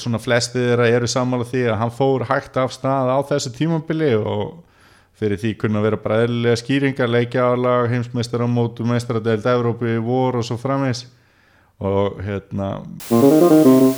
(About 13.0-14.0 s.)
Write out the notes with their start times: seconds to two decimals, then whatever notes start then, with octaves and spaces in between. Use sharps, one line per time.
13.11 A#2
13.22 C#3
13.30 D#3
13.41 F3
13.50 D#3
13.65 C3
13.80 C3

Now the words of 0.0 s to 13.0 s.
svona flesti þeirra eru sammála því að hann fór hægt af stað á þessu tímabili og fyrir því kunna vera bara eðlilega skýringar leikja álag, heimsmeistar á mótu meistaradeild Evrópu í vor og svo framins og hérna